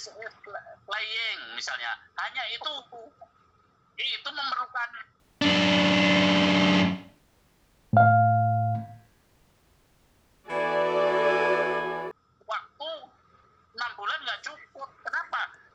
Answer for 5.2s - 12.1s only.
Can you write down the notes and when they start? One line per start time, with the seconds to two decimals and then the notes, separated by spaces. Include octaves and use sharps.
5.42 F#2 D4
7.93 A2 F5
10.49 E3 B3 F#4 A4 D5 G#5